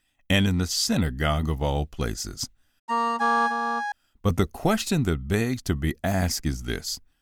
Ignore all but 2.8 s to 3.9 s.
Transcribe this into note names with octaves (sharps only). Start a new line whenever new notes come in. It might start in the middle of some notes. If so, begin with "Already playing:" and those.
A#3 A#5
A#3 G#5
A#3